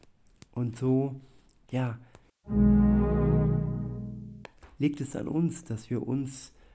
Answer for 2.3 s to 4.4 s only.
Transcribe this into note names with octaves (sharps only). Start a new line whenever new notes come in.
B1 D#3 G#3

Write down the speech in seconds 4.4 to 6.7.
liegt es an uns, dass wir uns